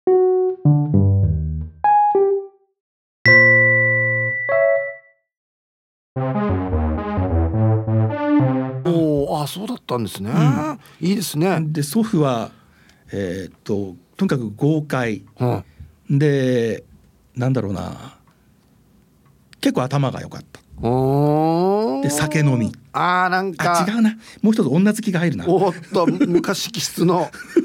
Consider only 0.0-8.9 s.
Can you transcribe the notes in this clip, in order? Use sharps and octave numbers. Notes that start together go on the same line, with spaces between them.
F#4
D3
G2
D#2
G#5
G4
A#2 C5 B6
C#5 E5
C3
G#3
F#2
D#2
G#3
F#2
E2
A2
A2
D4
C3